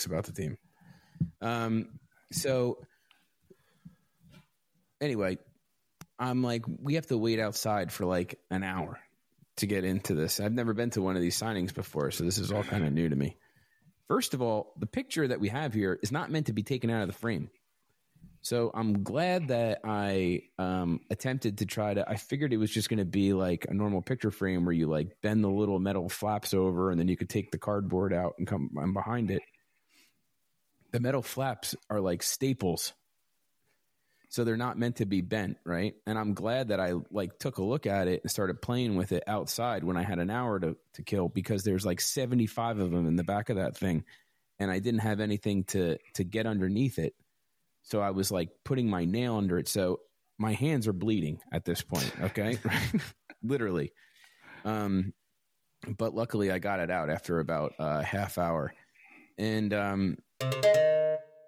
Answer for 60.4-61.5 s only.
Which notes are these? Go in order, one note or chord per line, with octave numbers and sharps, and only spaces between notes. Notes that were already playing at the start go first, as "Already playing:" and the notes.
C3
C3
G#3
D#3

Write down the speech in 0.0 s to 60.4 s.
about the team. Um, so anyway, I'm like, we have to wait outside for like an hour to get into this. I've never been to one of these signings before, so this is all kind of new to me. First of all, the picture that we have here is not meant to be taken out of the frame. So I'm glad that I um, attempted to try to. I figured it was just going to be like a normal picture frame where you like bend the little metal flaps over, and then you could take the cardboard out and come behind it. The metal flaps are like staples, so they're not meant to be bent, right? And I'm glad that I like took a look at it and started playing with it outside when I had an hour to to kill because there's like 75 of them in the back of that thing, and I didn't have anything to to get underneath it. So I was like putting my nail under it. So my hands are bleeding at this point. Okay. Literally. Um, but luckily I got it out after about a half hour. And um,